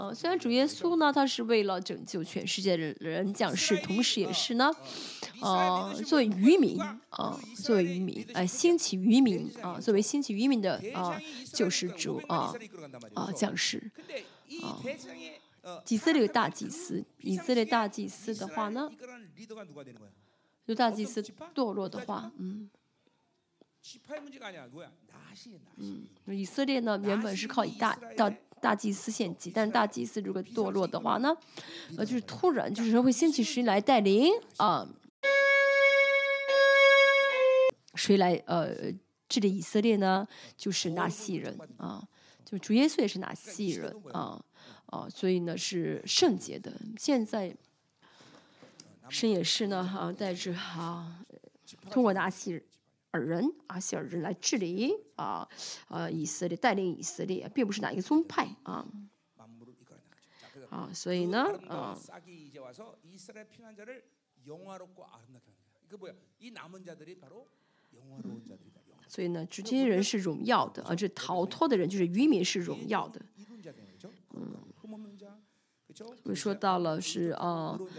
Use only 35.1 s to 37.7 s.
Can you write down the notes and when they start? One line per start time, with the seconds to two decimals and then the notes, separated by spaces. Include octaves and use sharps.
35.24 C#5
36.49 C#5
37.31 C5